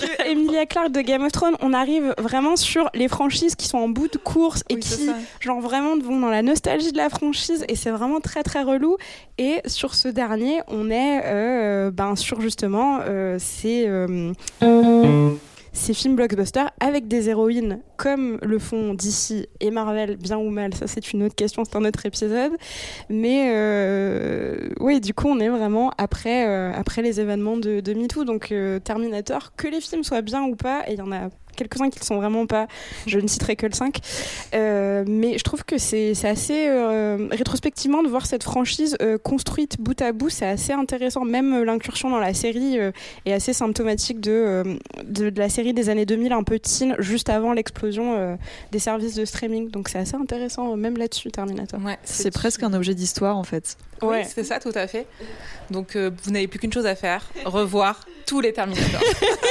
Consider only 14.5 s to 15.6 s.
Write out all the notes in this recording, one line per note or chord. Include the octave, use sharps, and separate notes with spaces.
A#3
A#3
D3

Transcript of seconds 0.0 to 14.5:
avec Emilia Clarke de Game of Thrones, on arrive vraiment sur les franchises qui sont en bout de course et Oui, qui, genre vraiment, vont dans la nostalgie de la franchise et c'est vraiment très très relou. Et sur ce dernier, on est euh, ben, sur justement euh, ces, euh,